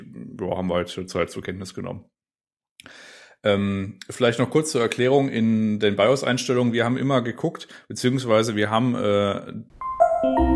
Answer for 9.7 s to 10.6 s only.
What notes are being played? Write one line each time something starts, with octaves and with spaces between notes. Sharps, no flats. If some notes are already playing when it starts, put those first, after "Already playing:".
C6
E5 F5
C4
B1 C4 E4 A#5